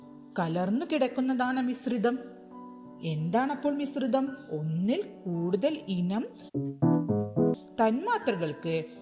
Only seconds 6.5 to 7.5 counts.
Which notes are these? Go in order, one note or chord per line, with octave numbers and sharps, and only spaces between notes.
C#3
E3 B3 D4
G#2
E3 G#3 B3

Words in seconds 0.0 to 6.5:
കലർന്നു കിടക്കുന്നതാണ് മിശ്രിതം. എന്താണപ്പോൾ മിശ്രിതം? ഒന്നിൽ കൂടുതൽ ഇനം